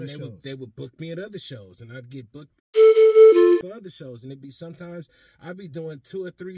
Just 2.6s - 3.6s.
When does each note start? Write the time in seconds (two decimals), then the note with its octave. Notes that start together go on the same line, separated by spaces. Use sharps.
2.75 A4
2.95 A4
3.14 A4
3.34 F4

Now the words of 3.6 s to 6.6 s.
for other shows. And it'd be sometimes I'd be doing two or three